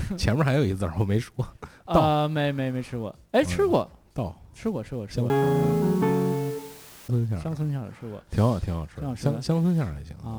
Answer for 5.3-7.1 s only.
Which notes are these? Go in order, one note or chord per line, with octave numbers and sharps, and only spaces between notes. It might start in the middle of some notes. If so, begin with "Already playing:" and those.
Already playing: C#3 G#4
E2
A3
F#3
C#3 A4